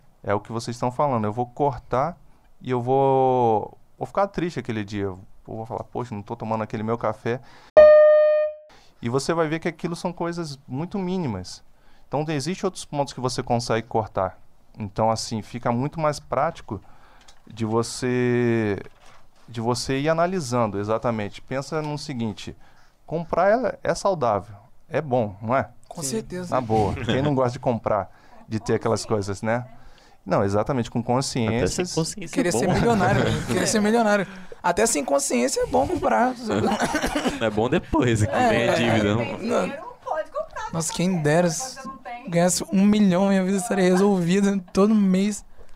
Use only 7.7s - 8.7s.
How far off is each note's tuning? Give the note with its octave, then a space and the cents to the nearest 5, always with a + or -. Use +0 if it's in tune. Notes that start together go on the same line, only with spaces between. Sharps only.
D#5 -45